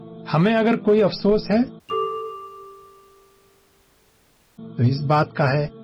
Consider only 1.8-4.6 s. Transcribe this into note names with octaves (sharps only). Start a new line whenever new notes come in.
G4 A4 D6 F7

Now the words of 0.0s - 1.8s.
ہمیں اگر کوئی افسوس ہے